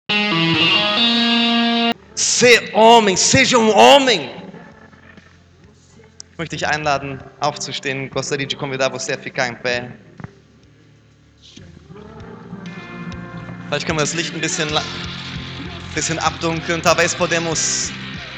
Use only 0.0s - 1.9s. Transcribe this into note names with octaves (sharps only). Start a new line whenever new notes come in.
G#3
E3
D#3
E3
F#3
G#3
A#3